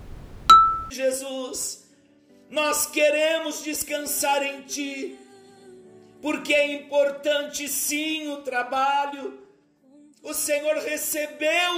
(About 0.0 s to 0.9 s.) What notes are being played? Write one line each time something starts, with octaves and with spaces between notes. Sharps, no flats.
E6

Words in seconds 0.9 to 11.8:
Jesus. Nós queremos descansar em Ti, porque é importante sim o trabalho o Senhor recebeu